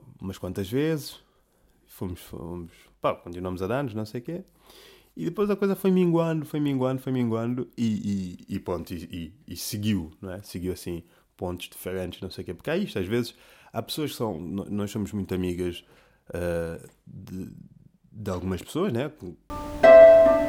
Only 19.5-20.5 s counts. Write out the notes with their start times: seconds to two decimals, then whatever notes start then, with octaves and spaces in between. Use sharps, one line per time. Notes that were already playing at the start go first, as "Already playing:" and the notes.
Already playing: D4
19.83 D4 C5 E5
20.26 D4